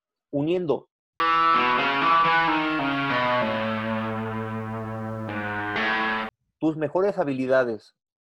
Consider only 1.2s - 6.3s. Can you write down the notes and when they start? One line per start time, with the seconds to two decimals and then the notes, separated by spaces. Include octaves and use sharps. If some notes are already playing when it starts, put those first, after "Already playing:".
Already playing: E3
1.54 B2
1.78 C#3
2.01 E3
2.25 E3
2.47 D#3
2.79 C#3
3.10 B2
3.42 A2
5.29 G#2
5.76 A2